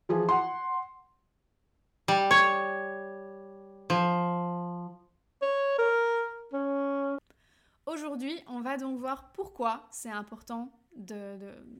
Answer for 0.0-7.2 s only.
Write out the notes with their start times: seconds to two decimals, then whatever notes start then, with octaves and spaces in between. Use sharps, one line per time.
0.09 E3 F3 G#4
0.29 F#5 C6
2.08 G3
2.31 C#5
3.90 F3
5.42 C#5
5.79 A#4
6.53 C#4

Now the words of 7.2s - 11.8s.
Aujourd'hui, on va donc voir pourquoi c'est important de,